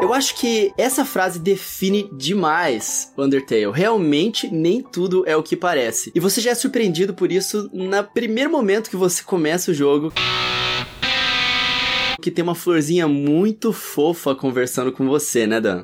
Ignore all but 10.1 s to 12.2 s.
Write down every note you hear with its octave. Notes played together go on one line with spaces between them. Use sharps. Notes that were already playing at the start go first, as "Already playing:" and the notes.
B2 F#3
B3 C4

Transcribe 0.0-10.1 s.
Eu acho que essa frase define demais Undertale. Realmente, nem tudo é o que parece. E você já é surpreendido por isso no primeiro momento que você começa o jogo,